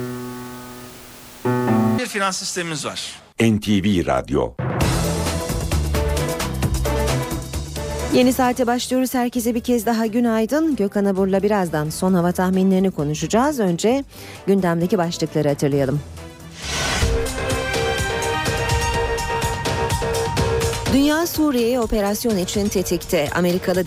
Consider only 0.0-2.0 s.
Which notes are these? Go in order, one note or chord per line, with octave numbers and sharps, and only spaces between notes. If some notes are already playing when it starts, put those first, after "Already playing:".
Already playing: B2
B2
A2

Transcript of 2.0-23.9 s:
bir finans sistemimiz var. NTV Radyo Yeni saate başlıyoruz. Herkese bir kez daha günaydın. Gökhan Abur'la birazdan son hava tahminlerini konuşacağız. Önce gündemdeki başlıkları hatırlayalım. Dünya Suriye'ye operasyon için tetikte. Amerikalı